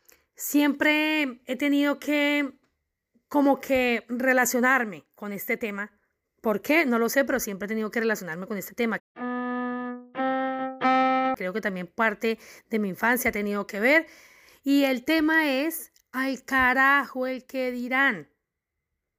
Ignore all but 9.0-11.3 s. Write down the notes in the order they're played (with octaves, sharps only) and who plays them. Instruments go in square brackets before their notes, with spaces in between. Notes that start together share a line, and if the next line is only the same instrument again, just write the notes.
[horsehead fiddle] B3
C4
C4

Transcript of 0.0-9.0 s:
siempre he tenido que como que relacionarme con este tema. ¿Por qué? No lo sé, pero siempre he tenido que relacionarme con este tema.